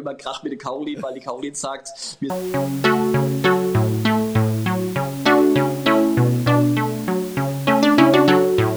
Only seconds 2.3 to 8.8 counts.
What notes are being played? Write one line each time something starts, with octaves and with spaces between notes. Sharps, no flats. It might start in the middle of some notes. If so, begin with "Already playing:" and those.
Already playing: F#3
C#3
A3 F#4 A4
C#3
F#3 F#4 A4
A2
A3
A2
F#3
C#3
A3 D4 F#4
C#3
A3 C#4 E4
B2
B2 D4
A3
F#3
C#3
A3 C#4
D4
C#3 C#4 E4
D4 F#4
F#3 F#4 A4
A2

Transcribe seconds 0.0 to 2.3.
immer Krach mit der Caroline, weil die Caroline sagt, wir